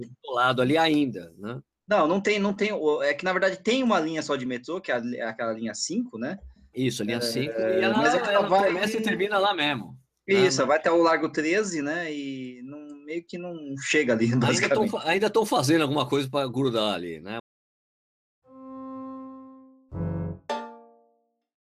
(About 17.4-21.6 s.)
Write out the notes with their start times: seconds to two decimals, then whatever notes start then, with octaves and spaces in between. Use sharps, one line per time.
18.47 C4
19.93 F#1 E3
20.50 A#3 D4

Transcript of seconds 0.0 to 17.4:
isolado ali ainda, né? Não, não tem, não tem. É que na verdade tem uma linha só de metrô, que é, é aquela linha 5, né? Isso, linha 5. É, e ela, mas é ela, ela vai... começa e termina lá mesmo. Isso, ah, vai até o Largo 13, né? E não, meio que não chega ali. Ainda estão fazendo alguma coisa para grudar ali, né?